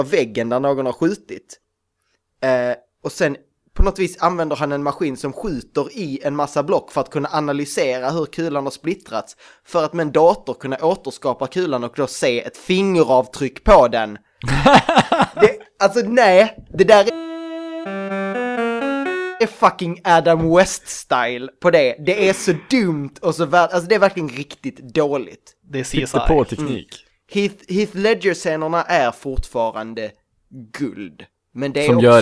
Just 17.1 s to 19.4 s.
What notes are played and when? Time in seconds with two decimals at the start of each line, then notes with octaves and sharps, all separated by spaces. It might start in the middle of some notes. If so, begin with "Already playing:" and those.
Already playing: E4
17.86 G3
18.10 G3
18.34 B3
18.57 A#3
18.81 C#4
19.05 F#4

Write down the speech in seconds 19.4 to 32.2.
är fucking Adam West-style på det. Det är så dumt och så värd, alltså det är verkligen riktigt dåligt. Det är CSI. på teknik. Heath, Heath Ledger-scenerna är fortfarande guld. Men det är Som också... gör